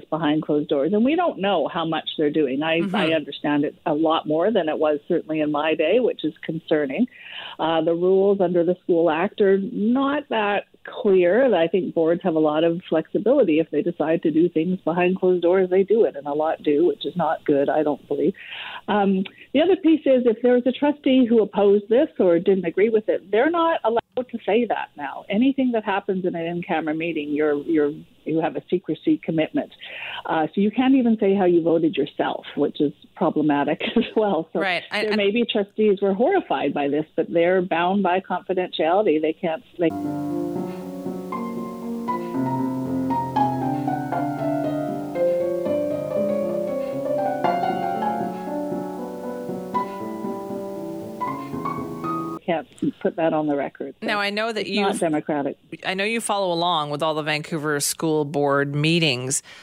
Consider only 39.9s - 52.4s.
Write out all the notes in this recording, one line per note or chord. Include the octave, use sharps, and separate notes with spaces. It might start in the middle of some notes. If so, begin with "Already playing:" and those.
Already playing: G2 F3 F5
D3
F3
F#3
C#4
F#3
A#3 C6
F#3
A#3
F3 B5
C3
A#5
C3
F2
C3 A#5
C3 G#5
D3 G5
D3 F#5
D3 F5
D3 E5
D3 D#5
G3
F3 C5
F3 C#5
G2 D5
D3 D#5
D5
G#3
C#5
F3
D5
C4 C#5
C#5
C#3
D5
C4 G5
F#5
F#3 F5
F#5
F#3
G5
A3
G#5
F#3
D4
F#3
B3
B3
F#3
G3 B5
A2
G3
G3
E3
A2
B5
C#3 C6
E2
C#6
E2
E3 D#6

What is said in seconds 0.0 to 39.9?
behind closed doors, and we don't know how much they're doing. I, mm-hmm. I understand it a lot more than it was certainly in my day, which is concerning. Uh, the rules under the School Act are not that clear. I think boards have a lot of flexibility. If they decide to do things behind closed doors, they do it, and a lot do, which is not good, I don't believe. Um, the other piece is if there was a trustee who opposed this or didn't agree with it, they're not allowed to say that now. Anything that happens in an in-camera meeting, you're you're you have a secrecy commitment. Uh, so you can't even say how you voted yourself, which is problematic as well. So right. I, there may be trustees were horrified by this, but they're bound by confidentiality. They can't they